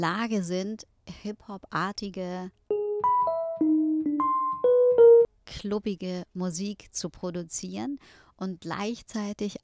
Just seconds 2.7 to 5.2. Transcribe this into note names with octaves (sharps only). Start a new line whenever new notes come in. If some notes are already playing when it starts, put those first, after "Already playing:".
G#4
B5
E5
D#4
D4
C6
B4
A#4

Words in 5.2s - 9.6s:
klubbige Musik zu produzieren und gleichzeitig